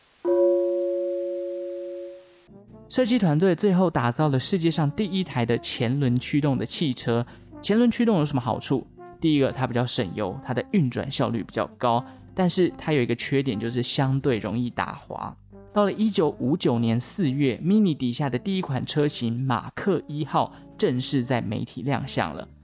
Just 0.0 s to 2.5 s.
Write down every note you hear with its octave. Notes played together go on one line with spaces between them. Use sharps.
F4 C#5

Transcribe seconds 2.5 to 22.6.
设计团队最后打造了世界上第一台的前轮驱动的汽车。前轮驱动有什么好处？第一个，它比较省油，它的运转效率比较高，但是它有一个缺点，就是相对容易打滑。到了一九五九年四月，Mini 底下的第一款车型马克一号正式在媒体亮相了。